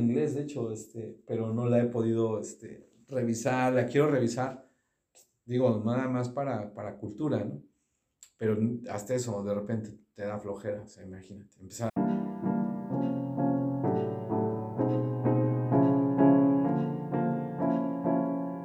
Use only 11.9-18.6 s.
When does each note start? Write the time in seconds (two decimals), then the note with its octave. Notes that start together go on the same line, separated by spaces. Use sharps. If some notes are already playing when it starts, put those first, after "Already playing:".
11.96 E3 G3 A#3 D4
12.42 E3 G3 A#3 D4
12.90 C3 F3 A#3 C#4
13.37 C3 F3 A#3 C#4
13.83 A2 F#3 A3 D4 G4
14.29 A2 F#3 A3 D4 G4
14.77 B2 G#3 C4 D#4
15.24 B2 G#3 C4 D#4
15.71 C#3 F3 G#3 C#4 E4
16.17 C#3 F3 G#3 C#4 E4
16.64 D3 F3 A#3
17.11 D3 F3 A#3
17.58 F3 A#3 C#4 E4
18.04 F3 A#3 C#4 E4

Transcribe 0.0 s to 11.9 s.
inglés, de hecho, este, pero no la he podido este, revisar, la quiero revisar, digo, nada más para, para cultura, ¿no? Pero hasta eso, de repente te da flojera, o sea, imagínate, empezar